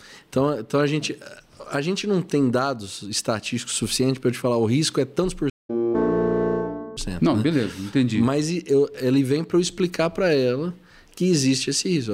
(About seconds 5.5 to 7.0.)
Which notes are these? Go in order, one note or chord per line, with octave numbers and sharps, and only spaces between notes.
A#2
A#1 A3